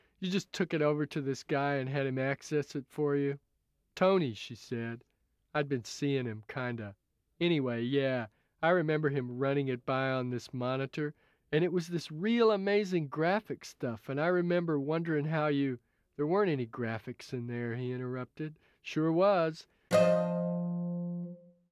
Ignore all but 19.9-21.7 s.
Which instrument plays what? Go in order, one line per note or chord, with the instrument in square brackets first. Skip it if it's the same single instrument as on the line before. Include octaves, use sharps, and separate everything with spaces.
[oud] F3 C5 D#5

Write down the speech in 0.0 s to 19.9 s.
You just took it over to this guy and had him access it for you. Tony, she said. I'd been seeing him, kinda. Anyway, yeah, I remember him running it by on this monitor and it was this real amazing graphic stuff, and I remember wondering how you. There weren't any graphics in there, he interrupted. Sure was.